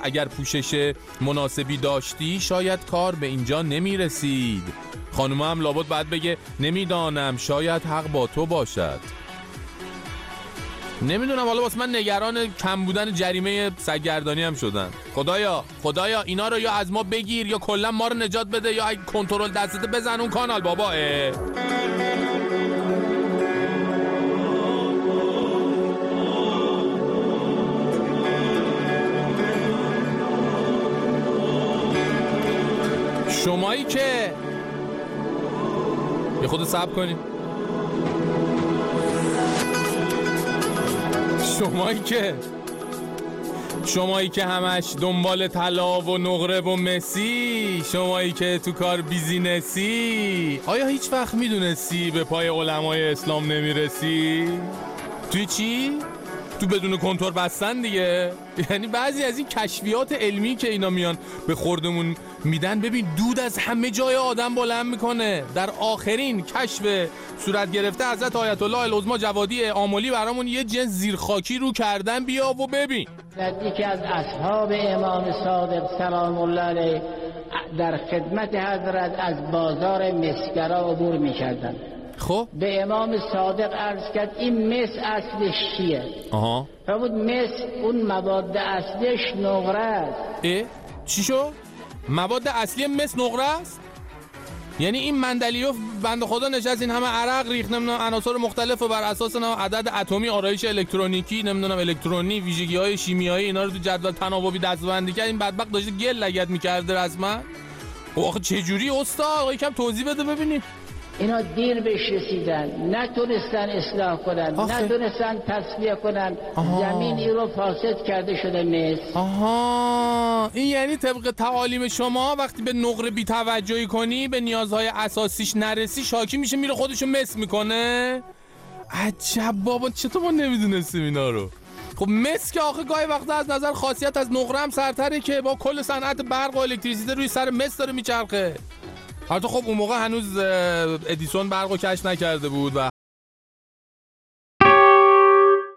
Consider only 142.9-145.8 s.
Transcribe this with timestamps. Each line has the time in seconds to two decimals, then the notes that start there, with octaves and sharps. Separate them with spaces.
144.61 G4 C#5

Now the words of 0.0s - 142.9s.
اگر پوشش مناسبی داشتی شاید کار به اینجا نمی رسید خانم هم لابد بعد بگه نمی‌دانم شاید حق با تو باشد. نمی‌دونم حالا واسه من نگران کم بودن جریمه سگگردانی هم شدن. خدایا خدایا اینا رو یا از ما بگیر یا کلا ما رو نجات بده یا کنترل دستت بزن اون کانال بابا. شمایی که یه خود صبر کنید شمایی که شمایی که همش دنبال طلا و نقره و مسی شمایی که تو کار بیزینسی آیا هیچ وقت می‌دونستی به پای علمای اسلام نمی‌رسی؟ توی چی؟ تو بدون کنتور بستن دیگه. یعنی بعضی از این کشفیات علمی که اینا میان به خوردمون میدن ببین دود از همه جای آدم بلند می‌کنه. در آخرین کشف صورت گرفته حضرت آیت الله العظما جوادی آملی برامون یه جنس زیرخاکی رو کردن. بیا و ببین. یکی از اصحاب امام صادق سلام الله علیه در خدمت حضرت از بازار مسگرا عبور می‌کردن خب؟ به امام صادق عرض کرد این مس اصلش چیه؟ آها. فرمود مس اون مواد اصلش نقره است. اه؟ چی شو مواد اصلی مس نقره است؟ یعنی این مندلیوف بند خدا نشست این همه عرق ریخت نمی‌دونم عناصر مختلف و بر اساس عدد اتمی آرایش الکترونیکی نمی‌دونم الکترونی ویژگی های شیمیایی اینا رو تو جدول تناوبی دستبندی کرد. این بدبخت داشته گل لگد می‌کرده رسما. خب آخه چه جوری استاد یکم توضیح بده ببینیم. اینا دیر بهش رسیدن. نتونستن اصلاح کنن نتونستن تصفیه کنن. زمینی رو فاسد کرده شده مثل آها. این یعنی طبق تعالیم شما وقتی به نقره بی توجهی کنی به نیازهای اساسیش نرسی شاکی میشه میره خودشو مس می‌کنه. عجب بابا چطور ما نمی‌دونستیم اینا رو؟ خب مس که آخه گاهی وقتا از نظر خاصیت از نقره هم سرتره که با کل صنعت برق و الکتریسیته روی سر مس داره میچرخه. البته خب اون موقع هنوز ادیسون برق و نکرده بود و